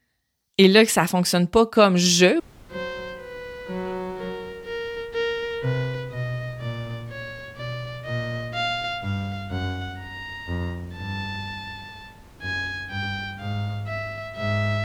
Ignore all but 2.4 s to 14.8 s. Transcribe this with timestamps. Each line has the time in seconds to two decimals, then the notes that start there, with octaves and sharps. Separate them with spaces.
2.71 F#3 C5
3.20 B4
3.69 F#3
4.17 A#4
4.65 A#4
5.14 A#4
5.63 C3 B4
6.11 B2 D#5
6.60 A#2 D5
7.08 C#5
7.56 B2 D5
8.05 A#2 D#5
8.54 F5
9.02 G2 F5
9.50 F#2 F#5
9.99 A#5
10.48 F2
10.96 G2 A5
12.42 F#2 G#5
12.90 G2 G5
13.39 G#2 F5
13.87 E5
14.36 G#2 E5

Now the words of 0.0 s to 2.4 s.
et là que ça fonctionne pas comme je